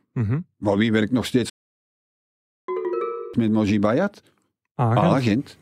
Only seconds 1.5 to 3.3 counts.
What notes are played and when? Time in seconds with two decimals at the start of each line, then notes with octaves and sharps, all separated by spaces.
2.68 F#4
2.76 A4
2.85 F4
2.93 A#4
3.01 G#4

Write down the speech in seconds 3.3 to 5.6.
met Moji Bayat? Agent. agent.